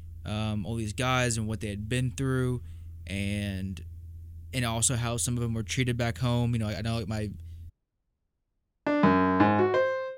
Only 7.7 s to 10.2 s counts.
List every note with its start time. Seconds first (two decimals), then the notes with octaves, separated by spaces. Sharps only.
8.86 D4
9.03 F#2
9.40 G#2
9.59 F#4
9.74 C5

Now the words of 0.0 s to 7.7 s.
um, all these guys and what they had been through, and and also how some of them were treated back home. You know, I know like my,